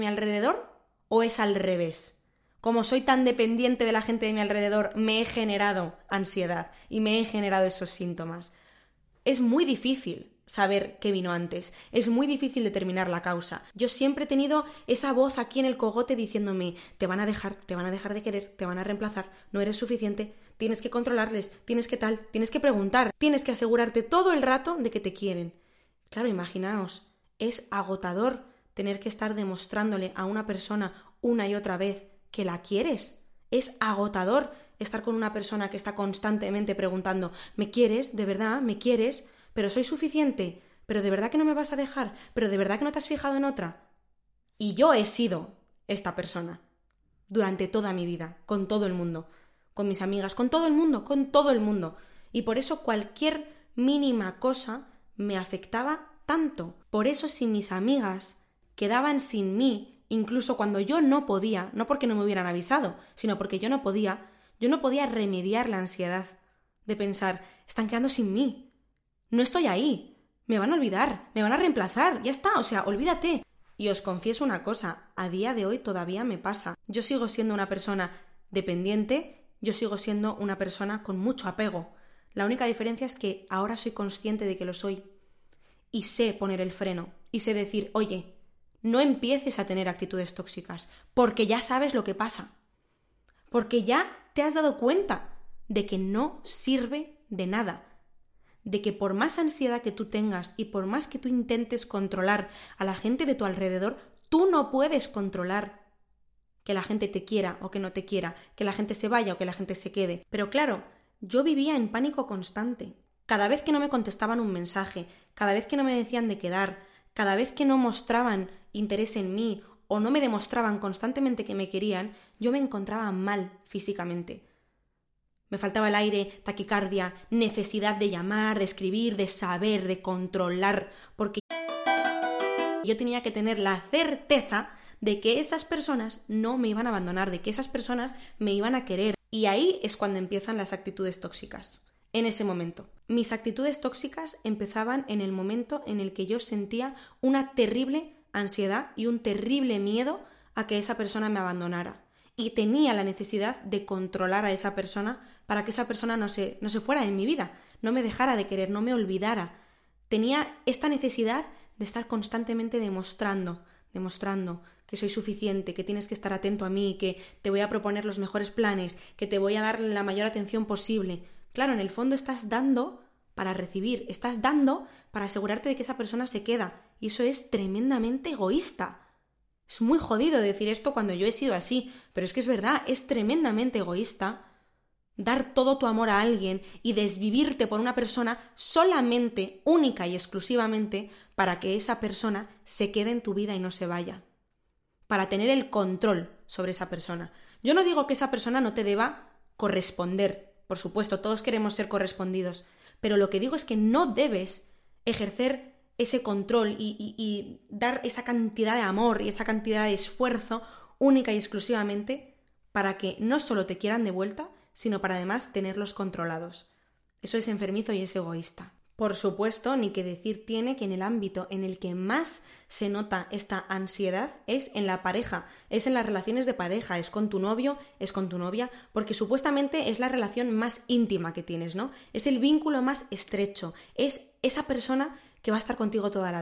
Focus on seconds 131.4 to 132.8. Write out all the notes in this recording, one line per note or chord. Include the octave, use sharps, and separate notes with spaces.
E4
D5
E4 G5
G5
E4 F#5
B4 F#5
G4 E5
E4